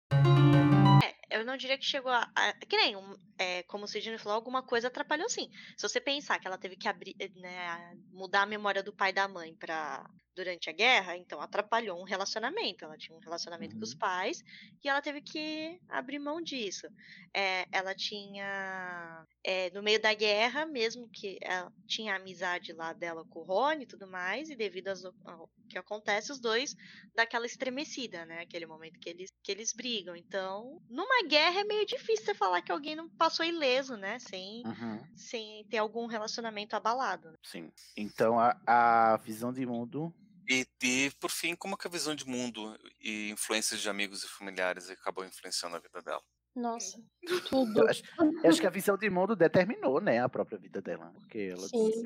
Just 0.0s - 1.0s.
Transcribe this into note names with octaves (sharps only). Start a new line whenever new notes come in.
C#3
F4
D4
C#3
G3
B5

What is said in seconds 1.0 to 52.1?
Eu não diria que chegou a. a- que nem, um, é, como o Sidney falou, alguma coisa atrapalhou sim. Se você pensar que ela teve que abrir, né, mudar a memória do pai e da mãe para durante a guerra, então atrapalhou um relacionamento. Ela tinha um relacionamento com os pais e ela teve que abrir mão disso. É, ela tinha. é, no meio da guerra, mesmo que ela tinha a amizade lá dela com o Rony e tudo mais, e devido às- ao que acontece, os dois dá aquela estremecida, né? Aquele momento que eles, que eles brigam. Então, numa guerra é meio difícil você falar que alguém não passou ileso, né? Sem, Uhum. sem ter algum relacionamento abalado. né? Sim. Então a, a visão de mundo. E, e, por fim, como que a visão de mundo e influências de amigos e familiares acabou influenciando a vida dela? Nossa, tudo. Eu acho, eu acho que a visão de mundo determinou, né, a própria vida dela. Porque ela, Sim.